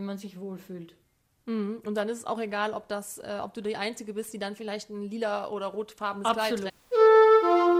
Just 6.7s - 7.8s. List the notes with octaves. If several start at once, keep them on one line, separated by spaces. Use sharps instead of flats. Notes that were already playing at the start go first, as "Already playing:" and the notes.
B4
A4
F4